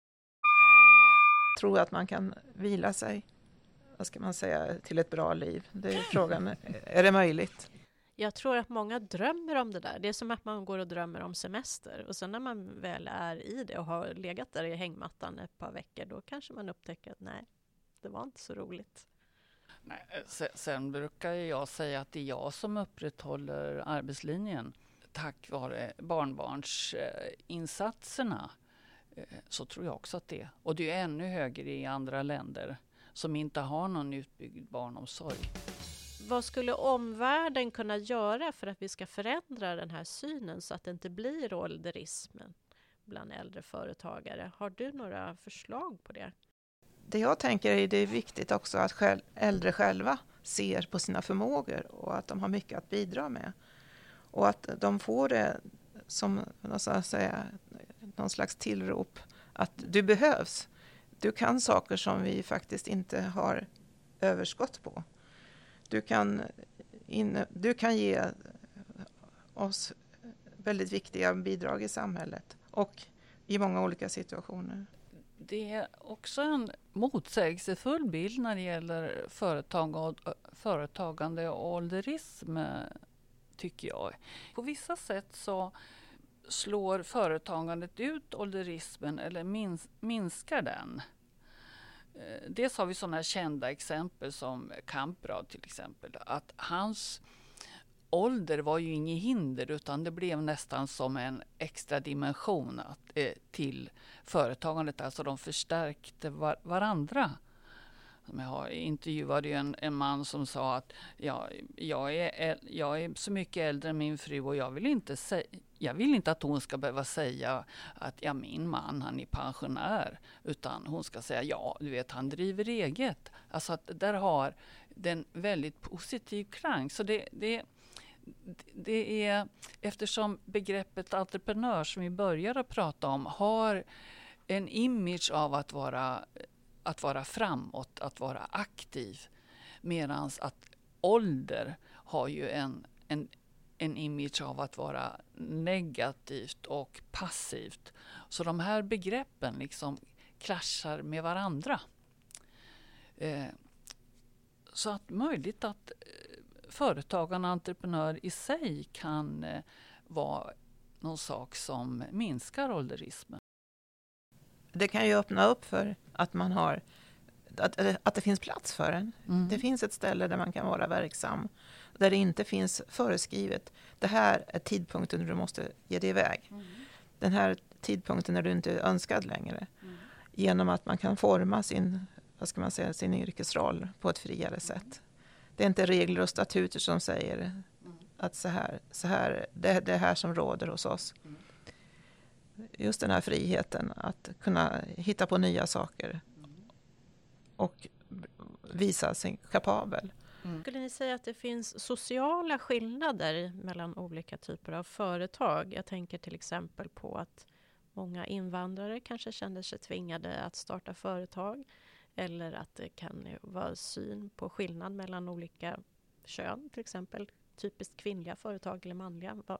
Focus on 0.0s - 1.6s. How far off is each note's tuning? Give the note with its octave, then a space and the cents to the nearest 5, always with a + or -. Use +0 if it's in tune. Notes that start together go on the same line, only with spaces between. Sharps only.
D6 +35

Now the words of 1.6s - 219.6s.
tro att man kan vila sig, vad ska man säga, till ett bra liv. Det är frågan, är det möjligt? Jag tror att många drömmer om det där. Det är som att man går och drömmer om semester och sen när man väl är i det och har legat där i hängmattan ett par veckor, då kanske man upptäcker att nej, det var inte så roligt. Nej, eh, sen brukar jag säga att det är jag som upprätthåller arbetslinjen tack vare barnbarnsinsatserna. Eh, så tror jag också att det är. Och det är ännu högre i andra länder som inte har någon utbyggd barnomsorg. Vad skulle omvärlden kunna göra för att vi ska förändra den här synen så att det inte blir ålderismen bland äldre företagare? Har du några förslag på det? Det jag tänker är att det är viktigt också att själv, äldre själva ser på sina förmågor och att de har mycket att bidra med. Och att de får det som säga, någon slags tillrop att du behövs. Du kan saker som vi faktiskt inte har överskott på. Du kan, in, du kan ge oss väldigt viktiga bidrag i samhället och i många olika situationer det är också en motsägelsefull bild när det gäller företag och, företagande och ålderism, eh, tycker jag. På vissa sätt så slår företagandet ut ålderismen eller mins, minskar den. Eh, Dels har vi sådana kända exempel som Kamprad till exempel. Att hans ålder var ju inget hinder utan det blev nästan som en extra dimension att, eh, till företagandet. Alltså de förstärkte var, varandra. Jag intervjuade ju en, en man som sa att ja, jag, är, jag är så mycket äldre än min fru och jag vill inte säga jag vill inte att hon ska behöva säga att ja, min man han är pensionär. Utan hon ska säga ja, du vet han driver eget. Alltså att där har den väldigt positiv klang. Så det, det, det är eftersom begreppet entreprenör som vi började prata om har en image av att vara, att vara framåt, att vara aktiv. Medan att ålder har ju en, en, en image av att vara negativt och passivt. Så de här begreppen liksom kraschar med varandra. Eh, så att möjligt att eh, företagande och entreprenör i sig kan eh, vara någon sak som minskar ålderismen. Det kan ju öppna upp för att man har att, att det finns plats för en. Mm. Det finns ett ställe där man kan vara verksam. Där det inte finns föreskrivet. Det här är tidpunkten när du måste ge dig iväg. Mm. Den här tidpunkten när du inte är önskad längre. Mm. Genom att man kan forma sin, vad ska man säga, sin yrkesroll på ett friare sätt. Det är inte regler och statuter som säger mm. att så här, så här, det är det här som råder hos oss. Mm. Just den här friheten att kunna hitta på nya saker och visa sig kapabel. Mm. Skulle ni säga att det finns sociala skillnader mellan olika typer av företag? Jag tänker till exempel på att många invandrare kanske känner sig tvingade att starta företag eller att det kan vara syn på skillnad mellan olika kön, till exempel typiskt kvinnliga företag eller manliga. Va,